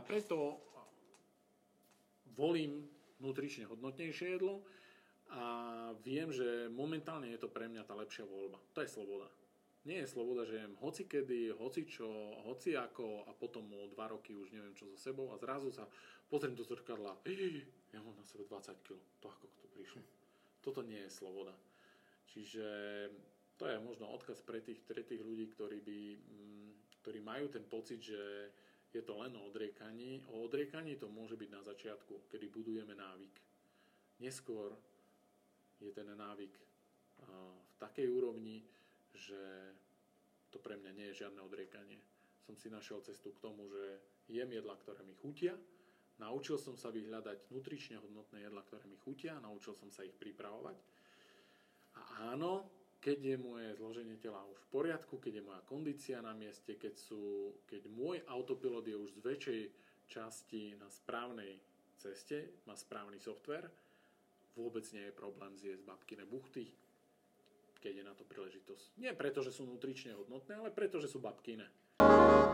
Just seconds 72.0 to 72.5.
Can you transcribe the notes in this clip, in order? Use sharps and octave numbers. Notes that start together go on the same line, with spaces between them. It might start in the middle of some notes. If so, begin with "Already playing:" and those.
Already playing: D#2 D#3 G#3 C#4
G#4
F4
G#4